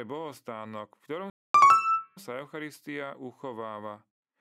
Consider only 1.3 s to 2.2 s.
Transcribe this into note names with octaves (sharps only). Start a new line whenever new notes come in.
D6
C#6
E6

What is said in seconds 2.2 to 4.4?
sa Eucharistia uchováva.